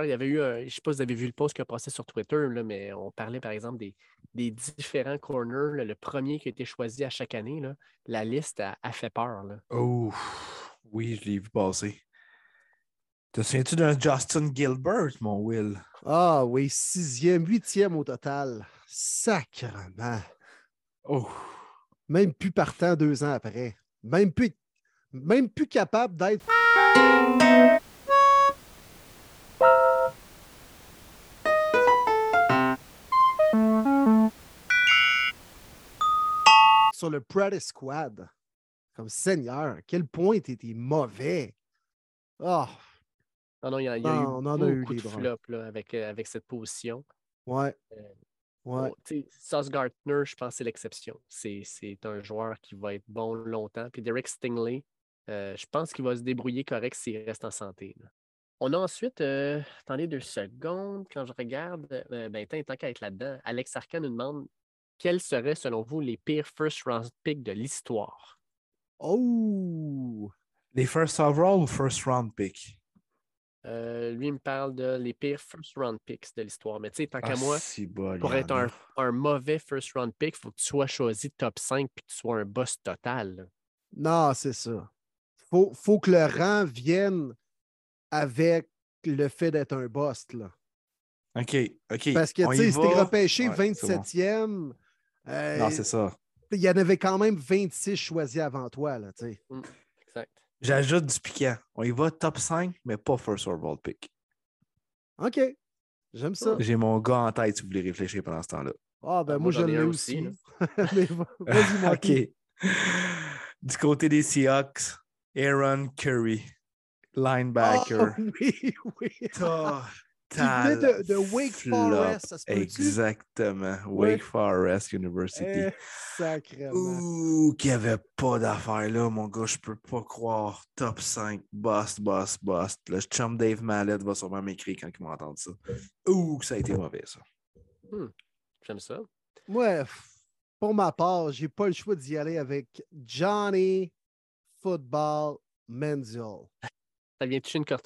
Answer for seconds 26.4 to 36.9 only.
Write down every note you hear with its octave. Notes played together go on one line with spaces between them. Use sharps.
A#4 E6 F6
G4 G5 G#5
B3 C4 G#4
D#4 E5 G6 A#6 C#7
C#5
C5 E5 A#5 E6 F6
D#5
B4
B5
A4
F5
C3
C6
D#5
A3
C#4
A3
F#6 B6 D7
E6 C7 C#7 F7
D#6
A5 C#6 B6 F7